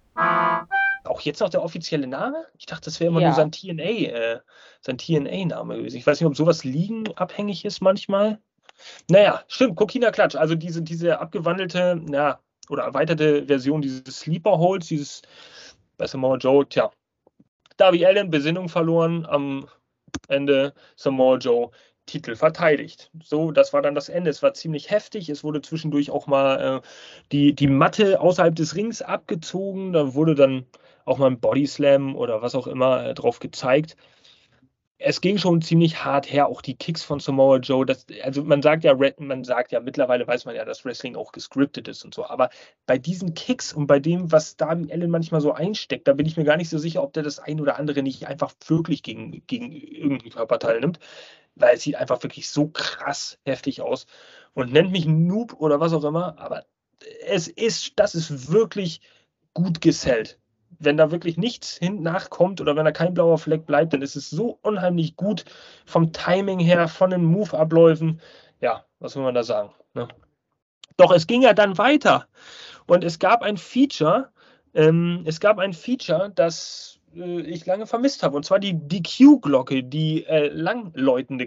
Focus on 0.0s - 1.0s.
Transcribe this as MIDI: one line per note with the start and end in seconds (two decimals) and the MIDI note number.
0.18 0.55 52
0.18 0.55 53
0.18 0.55 57
0.18 0.55 59
0.18 0.55 64
0.72 0.91 79